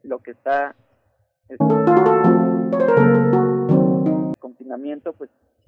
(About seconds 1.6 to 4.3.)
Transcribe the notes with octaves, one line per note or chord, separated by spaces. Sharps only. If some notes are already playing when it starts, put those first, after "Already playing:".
Already playing: D#3 A3 C#4
A4
F4
F#4
A4
F3 A3 C4
C#5
C5
A#4
C#3 F#3 A#3 A4
A4
F#4
D#3 F#3 C4
D#4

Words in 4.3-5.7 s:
confinamiento, pues